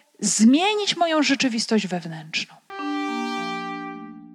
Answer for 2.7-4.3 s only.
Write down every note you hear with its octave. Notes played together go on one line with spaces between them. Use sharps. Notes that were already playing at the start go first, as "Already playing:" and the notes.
Already playing: G4
D4
A#3
F3
D4
A3